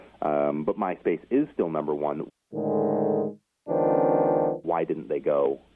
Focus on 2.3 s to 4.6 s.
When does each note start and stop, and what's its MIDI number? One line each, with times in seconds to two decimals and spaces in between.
2.53 3.27 45
2.53 3.27 50
2.53 3.27 51
2.53 3.27 56
3.69 4.53 37
3.69 4.53 51
3.69 4.53 53
3.69 4.53 59
3.69 4.53 61
3.69 4.53 62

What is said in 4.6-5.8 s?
Why didn't they go